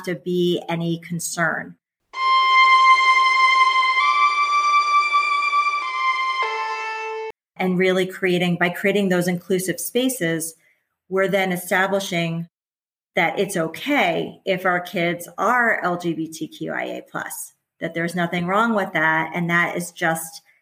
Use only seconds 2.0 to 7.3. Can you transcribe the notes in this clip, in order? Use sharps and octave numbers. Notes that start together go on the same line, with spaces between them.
C6
D6
C6
A4